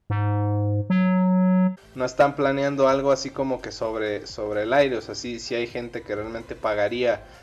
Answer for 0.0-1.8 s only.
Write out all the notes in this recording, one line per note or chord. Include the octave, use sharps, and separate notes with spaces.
G#2
F#3